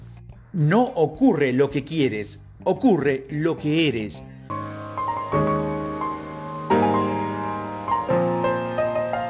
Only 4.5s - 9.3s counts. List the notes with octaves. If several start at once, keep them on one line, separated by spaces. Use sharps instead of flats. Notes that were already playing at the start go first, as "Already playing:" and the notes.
Already playing: G#2 D#3 C#4 C6 C#6
C6
A#5
C6
D#2 D#3 G#3 C#4 C#6
C#6
C6
G#2 G3 A#3 A#5
G#5
C6
C6
A#5
A#2 F3 C4
C5
D#5
D#5
F5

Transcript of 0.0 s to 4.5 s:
No ocurre lo que quieres, ocurre lo que eres.